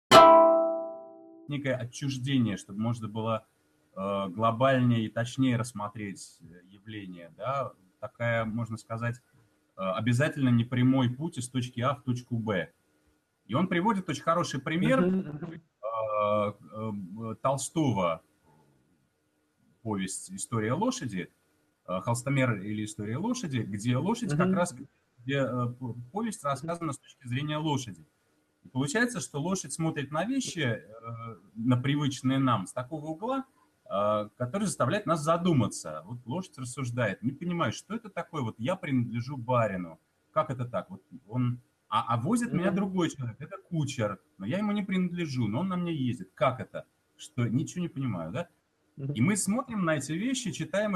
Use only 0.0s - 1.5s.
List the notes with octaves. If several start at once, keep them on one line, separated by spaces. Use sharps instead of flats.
E4 G4 E5 B5 C6